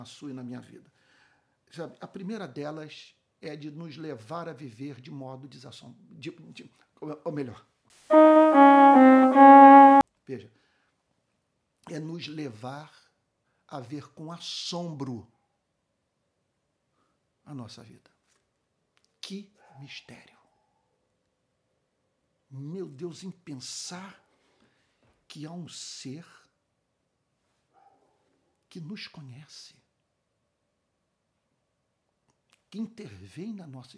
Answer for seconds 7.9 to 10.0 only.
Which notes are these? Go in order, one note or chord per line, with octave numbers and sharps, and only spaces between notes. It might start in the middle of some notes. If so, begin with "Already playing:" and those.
D#4
C#4
C4
C#4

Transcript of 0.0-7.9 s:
sua e na minha vida. A primeira delas é de nos levar a viver de modo desassombrado. De, de, ou melhor,